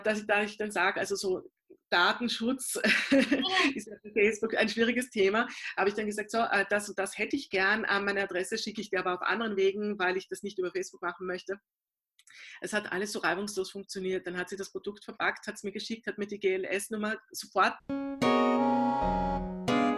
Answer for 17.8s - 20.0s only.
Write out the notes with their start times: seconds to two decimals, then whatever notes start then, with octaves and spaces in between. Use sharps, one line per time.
17.89 C#4
18.22 B3 C4 F#4 G#4 A#4 C#5 D#5
18.58 C3 C#4
19.02 E1 F#3 C5 D#5
19.68 C#3 G#3 B3 D4 B4 D5 F5